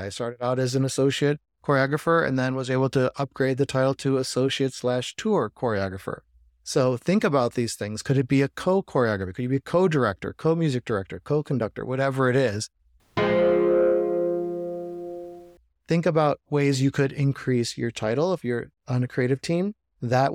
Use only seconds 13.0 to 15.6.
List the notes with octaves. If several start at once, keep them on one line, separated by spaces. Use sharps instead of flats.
F3 G#3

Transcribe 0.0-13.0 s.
I started out as an associate choreographer and then was able to upgrade the title to associate slash tour choreographer. So think about these things. Could it be a co choreographer? Could you be a co director, co music director, co conductor, whatever it is?